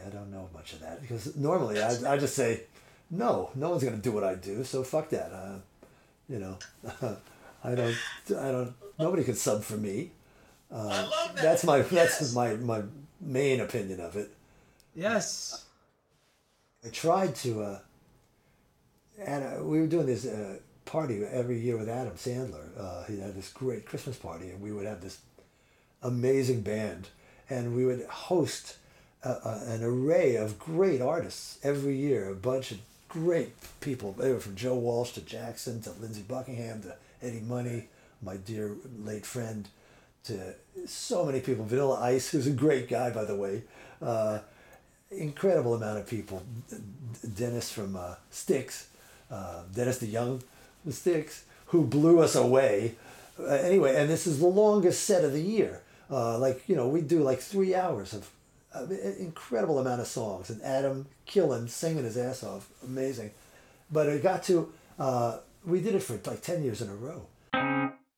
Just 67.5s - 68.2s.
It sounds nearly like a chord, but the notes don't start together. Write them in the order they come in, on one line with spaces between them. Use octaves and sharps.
C4 D#4 C#3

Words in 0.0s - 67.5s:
I don't know much of that because normally I, I just say, no, no one's going to do what I do. So fuck that. Uh, you know, I don't, I don't, nobody can sub for me. I love that. That's my, Yes. that's my, my main opinion of it. Yes. I tried to, uh, and uh, we were doing this uh, party every year with Adam Sandler. Uh, he had this great Christmas party, and we would have this amazing band, and we would host a, a, an array of great artists every year. A bunch of great people. They were from Joe Walsh to Jackson to Lindsey Buckingham to Eddie Money, my dear late friend, to so many people. Vanilla Ice, who's a great guy, by the way. Uh, incredible amount of people. Dennis from uh, Styx, uh, Dennis DeYoung from Styx, who blew us away. Uh, anyway, and this is the longest set of the year. Uh, like you know, we do like three hours of incredible amount of songs, and Adam killing, singing his ass off, amazing. But it got to uh, we did it for like ten years in a row,